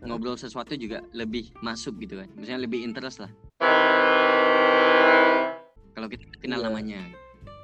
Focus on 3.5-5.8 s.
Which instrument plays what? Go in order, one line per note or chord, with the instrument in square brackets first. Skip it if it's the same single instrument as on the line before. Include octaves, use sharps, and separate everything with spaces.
[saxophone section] C3 D#3 E3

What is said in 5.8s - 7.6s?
kalau kita kenal Iya. namanya.